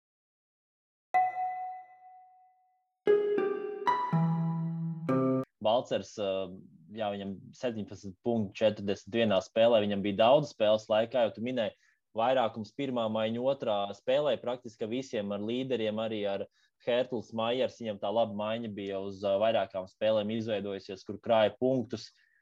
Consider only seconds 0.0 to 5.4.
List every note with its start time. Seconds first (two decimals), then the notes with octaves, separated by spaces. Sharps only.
1.14 F#5
3.07 G#4
3.38 G4
3.87 B5
4.13 E3
5.09 C3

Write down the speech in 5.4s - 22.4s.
Balcers, uh, jā, viņam 17,41 spēlē, viņam bija daudz spēles laikā, jau tu minēji, vairākums pirmā maiņa, otrā spēlē praktiski visiem ar līderiem, arī ar uh, Hertls Maijers, viņam tā laba maiņa bija uz vairākām spēlēm izveidojusies, kur krāja punktus.